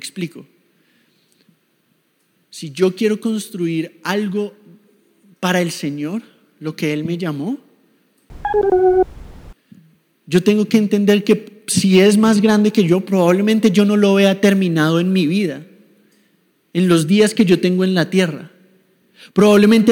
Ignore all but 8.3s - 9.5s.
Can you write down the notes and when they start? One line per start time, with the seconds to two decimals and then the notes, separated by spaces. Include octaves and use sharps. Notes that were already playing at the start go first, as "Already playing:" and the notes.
8.45 G#5
8.54 G#4
8.63 G4
8.72 F#4